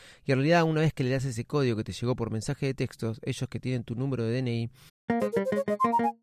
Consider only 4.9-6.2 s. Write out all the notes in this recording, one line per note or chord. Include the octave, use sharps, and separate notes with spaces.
A#3
G#3 C5
A#4
G3
C5
G#3
C#5
G#3 D#5
C6
A#3
A#5
A#3
G#5